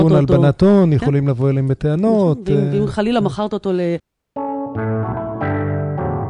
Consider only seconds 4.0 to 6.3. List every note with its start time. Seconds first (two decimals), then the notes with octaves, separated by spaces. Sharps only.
4.36 C#4 A4
4.75 A2 A3
5.03 B1 A3 F#4 A4
5.17 E4
5.41 G2 D3 E5 G5
5.97 E2 A2 F3 F#3 G4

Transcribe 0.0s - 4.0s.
סיכון הלבנת הון, כן. יכולים לבוא אליהם בטענות. ואם אה. חלילה מכרת אותו